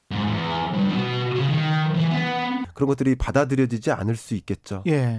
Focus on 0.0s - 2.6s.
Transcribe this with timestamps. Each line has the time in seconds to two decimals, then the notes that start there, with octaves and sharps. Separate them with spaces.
0.11 G#2
0.27 E2
0.73 G2
0.88 B2
1.35 C#3
1.49 D#3
1.95 E3
2.11 B3